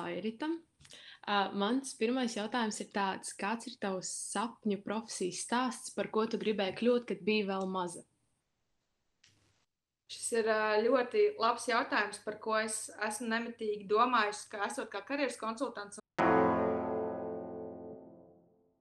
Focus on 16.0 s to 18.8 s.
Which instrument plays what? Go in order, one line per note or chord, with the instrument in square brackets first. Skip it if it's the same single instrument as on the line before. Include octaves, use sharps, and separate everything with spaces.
[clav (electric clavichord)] F2 A2 F#3